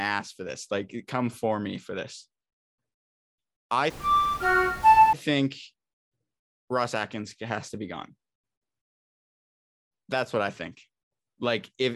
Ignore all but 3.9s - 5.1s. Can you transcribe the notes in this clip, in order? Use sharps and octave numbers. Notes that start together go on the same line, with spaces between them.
D6
F#4 F6
A5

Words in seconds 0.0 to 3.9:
ass for this. Like come for me for this. I